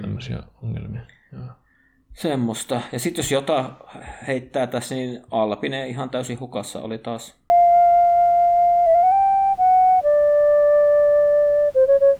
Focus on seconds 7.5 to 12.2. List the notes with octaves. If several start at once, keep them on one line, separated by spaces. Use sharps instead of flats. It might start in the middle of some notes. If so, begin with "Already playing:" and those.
Already playing: F5
E5
F5
F#5
G5
F#5
D5
C5
C#5
C#5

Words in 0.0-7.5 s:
tämmöisiä ongelmia. Joo. Semmoista. Ja sitten jos jota heittää tässä, niin Alpine ihan täysin hukassa oli taas.